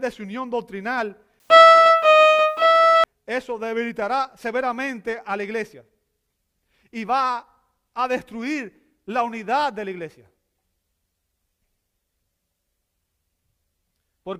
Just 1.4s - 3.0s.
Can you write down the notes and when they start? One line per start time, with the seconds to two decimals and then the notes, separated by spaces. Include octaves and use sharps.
1.51 E5
2.04 D#5
2.58 E5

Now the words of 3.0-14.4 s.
eso debilitará severamente a la iglesia y va a destruir la unidad de la iglesia. ¿Por